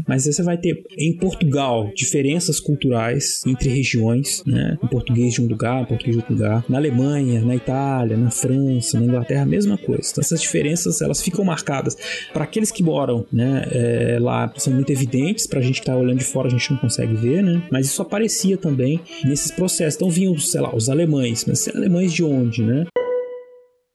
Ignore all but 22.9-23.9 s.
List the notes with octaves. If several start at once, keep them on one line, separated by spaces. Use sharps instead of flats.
B4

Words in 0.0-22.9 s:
Mas você vai ter em Portugal diferenças culturais entre regiões, né? O português de um lugar, o português de outro lugar. Na Alemanha, na Itália, na França, na Inglaterra, a mesma coisa. Então essas diferenças elas ficam marcadas para aqueles que moram, né? É, lá são muito evidentes. Para a gente que tá olhando de fora a gente não consegue ver, né? Mas isso aparecia também nesses processos. Então vinham, sei lá, os alemães, mas alemães de onde, né?